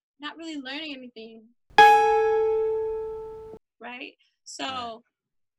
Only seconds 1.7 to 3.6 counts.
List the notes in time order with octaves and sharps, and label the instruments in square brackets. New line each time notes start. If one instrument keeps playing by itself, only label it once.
[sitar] A4 [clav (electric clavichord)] G#5